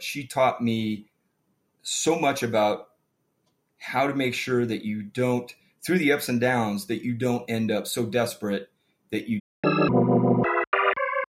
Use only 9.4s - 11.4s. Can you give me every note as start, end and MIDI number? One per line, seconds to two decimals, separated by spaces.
9.64 9.88 51
9.64 9.88 54
9.64 9.88 62
9.64 9.88 68
9.64 9.88 88
9.88 10.44 47
9.88 10.44 53
9.88 10.44 55
9.88 10.44 58
9.88 10.44 59
10.44 10.64 65
10.44 10.64 68
10.44 10.64 71
10.44 10.64 76
10.73 10.93 67
10.73 10.93 71
10.73 10.93 74
10.73 10.93 75
10.73 10.93 77
10.96 11.24 72
10.96 11.24 73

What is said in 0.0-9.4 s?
she taught me so much about how to make sure that you don't, through the ups and downs, that you don't end up so desperate that you